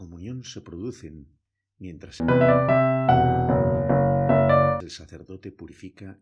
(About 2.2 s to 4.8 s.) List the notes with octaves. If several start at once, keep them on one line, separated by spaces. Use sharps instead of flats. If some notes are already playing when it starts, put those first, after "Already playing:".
Already playing: E2
C3 B4
E5
D5
C3 E5
E1 F#5
F#1
F#1
F#1 E5
D5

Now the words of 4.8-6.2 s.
el sacerdote purifica